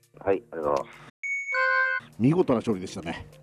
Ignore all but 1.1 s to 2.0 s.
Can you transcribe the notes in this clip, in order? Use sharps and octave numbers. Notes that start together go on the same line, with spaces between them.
C#7
C5 F#6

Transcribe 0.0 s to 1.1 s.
ありがとうございま